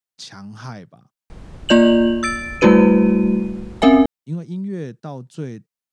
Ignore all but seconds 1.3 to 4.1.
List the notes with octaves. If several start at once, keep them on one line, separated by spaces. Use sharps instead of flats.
A#3 F4 D5 G6 F7 F#7
E6 A6 D7
G3 A3 E4 F#4 B4 D#7
C4 C#4 A#4 E5 G#5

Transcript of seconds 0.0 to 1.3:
强害吧。